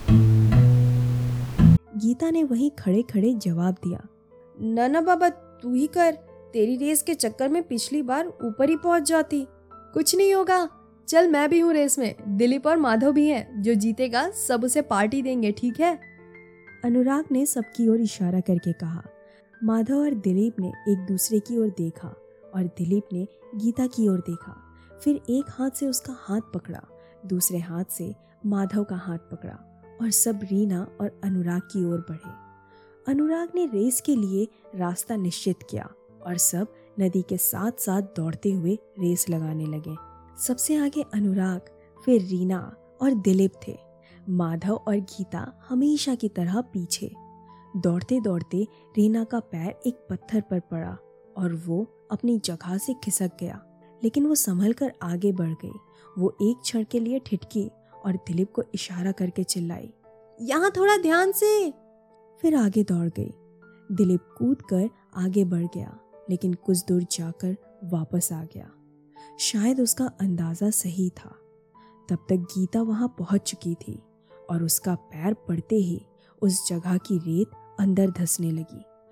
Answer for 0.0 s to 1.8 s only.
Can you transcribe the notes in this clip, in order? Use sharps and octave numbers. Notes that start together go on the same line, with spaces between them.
A2
B2
E2 A2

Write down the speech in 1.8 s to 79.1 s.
गीता ने वहीं खड़े खड़े जवाब दिया। न न बाबा, तू ही कर। तेरी रेस के चक्कर में पिछली बार ऊपर ही पहुँच जाती। कुछ नहीं होगा। चल मैं भी हूँ रेस में। दिलीप और माधव भी हैं, जो जीतेगा, सब उसे पार्टी देंगे, ठीक है? अनुराग ने सबकी ओर इशारा करके कहा। माधव और दिलीप ने एक दूसरे की ओर देखा और दिलीप ने गीता की ओर देखा। फिर एक हाथ से उसका हाथ पकड़ा, दूसरे हाथ से माधव का हाथ पकड़ा और सब रीना और अनुराग की ओर बढ़े। अनुराग ने रेस के लिए रास्ता निश्चित किया और सब नदी के साथ साथ दौड़ते हुए रेस लगाने लगे। सबसे आगे अनुराग, फिर रीना और दिलीप थे। माधव और गीता हमेशा की तरह पीछे। दौड़ते दौड़ते रीना का पैर एक पत्थर पर पड़ा और वो अपनी जगह से खिसक गया। लेकिन वो संभल कर आगे बढ़ गई। वो एक क्षण के लिए ठिठकी और दिलीप को इशारा करके चिल्लाई, यहाँ थोड़ा ध्यान से! फिर आगे दौड़ गई। दिलीप कूद कर आगे बढ़ गया, लेकिन कुछ दूर जाकर वापस आ गया। शायद उसका अंदाज़ा सही था। तब तक गीता वहाँ पहुँच चुकी थी और उसका पैर पड़ते ही उस जगह की रेत अंदर धसने लगी।